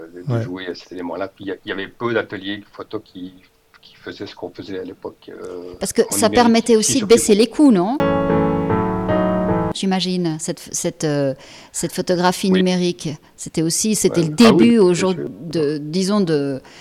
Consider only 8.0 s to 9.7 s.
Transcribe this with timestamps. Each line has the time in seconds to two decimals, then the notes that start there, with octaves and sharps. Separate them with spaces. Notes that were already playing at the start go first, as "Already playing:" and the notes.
Already playing: F#2 E3 A3 C#4
8.29 F#2 E3 A3
8.70 A2 F#3 A3
9.08 A2 F#3 A3 D#4
9.48 A2 E3 A3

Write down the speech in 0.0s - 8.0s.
jouer à cet élément-là. il y avait peu d'ateliers photo qui faisait ce qu'on faisait à l'époque. Euh, Parce que ça permettait aussi de baisser les coûts, non?